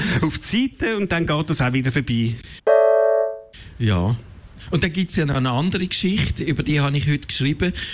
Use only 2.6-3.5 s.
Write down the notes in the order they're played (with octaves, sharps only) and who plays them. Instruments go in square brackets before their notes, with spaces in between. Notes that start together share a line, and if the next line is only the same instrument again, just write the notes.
[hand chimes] A4 C#5 D5 E5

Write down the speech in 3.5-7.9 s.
Ja. Und dann gibt es ja noch eine andere Geschichte, über die habe ich heute geschrieben,